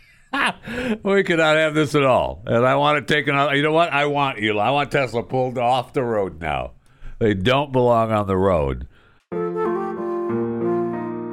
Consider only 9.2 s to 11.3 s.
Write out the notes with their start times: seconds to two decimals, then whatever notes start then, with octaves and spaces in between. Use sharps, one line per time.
9.32 F3 A4
9.54 A4
9.64 A3 F4
9.76 G4
9.96 G3 F4
10.29 A#2
10.61 F3 F4
10.93 D#4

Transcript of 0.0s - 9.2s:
we cannot have this at all. And I want it taken out. You know what? I want Elon. I want Tesla pulled off the road now. They don't belong on the road.